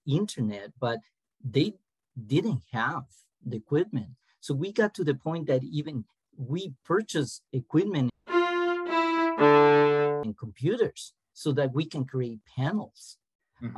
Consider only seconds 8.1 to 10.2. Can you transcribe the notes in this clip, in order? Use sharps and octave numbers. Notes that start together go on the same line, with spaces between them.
F4
E4
D3